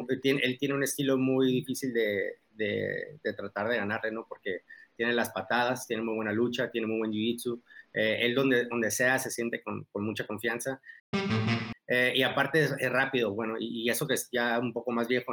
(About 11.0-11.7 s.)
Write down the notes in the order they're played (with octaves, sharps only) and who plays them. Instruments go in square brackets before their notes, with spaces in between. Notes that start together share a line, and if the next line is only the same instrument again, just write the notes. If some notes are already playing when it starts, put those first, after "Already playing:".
[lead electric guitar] G3
A2
A#2